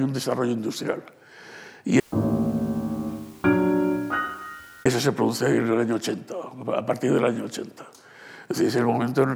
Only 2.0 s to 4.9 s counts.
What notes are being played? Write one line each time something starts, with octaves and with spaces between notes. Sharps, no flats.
A1 D#2
A#1 F#3 D4 F6 G#6 D7
D#6 F6 F#6 A#6